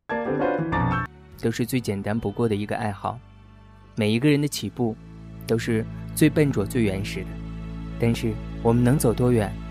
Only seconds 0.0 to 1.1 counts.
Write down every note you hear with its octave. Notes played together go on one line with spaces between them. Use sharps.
A#3 D5 A5 G#6
D3 B3 C4 G4
C#4 D4 F4 F#4 B4 C5
E3
A#1 F2 B2 A#5 D6 A6
C#6 E6 G6